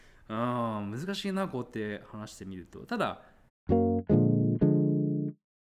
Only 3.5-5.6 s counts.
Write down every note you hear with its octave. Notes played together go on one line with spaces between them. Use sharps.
F#2 F#3 A#3
A#2 D3 F3 G#3
D3 F3 G#3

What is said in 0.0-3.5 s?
うん難しいなこうやって話してみるとただ